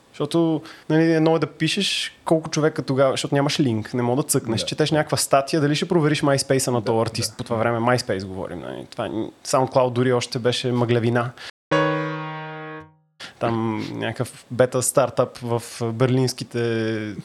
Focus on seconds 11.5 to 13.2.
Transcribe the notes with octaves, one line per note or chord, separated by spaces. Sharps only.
D#3 B4 C#5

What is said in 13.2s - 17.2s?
Там някакъв бета стартап в берлинските